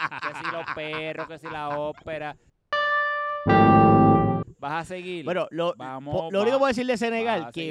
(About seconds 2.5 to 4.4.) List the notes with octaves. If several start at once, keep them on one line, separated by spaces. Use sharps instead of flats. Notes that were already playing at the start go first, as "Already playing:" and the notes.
D5
G#1 F2 A2 G4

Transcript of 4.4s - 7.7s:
Vas a seguir. Bueno, lo, Vamos, lo único que puedo decir de Senegal, que.